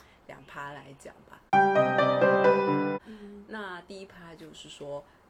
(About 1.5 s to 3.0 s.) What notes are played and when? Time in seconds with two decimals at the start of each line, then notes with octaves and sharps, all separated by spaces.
1.53 G3 G5
1.75 C3 D#5
1.98 C3 D5
2.21 G3 C5
2.44 G3 B4
2.67 D3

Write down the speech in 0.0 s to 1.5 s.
两趴来讲吧。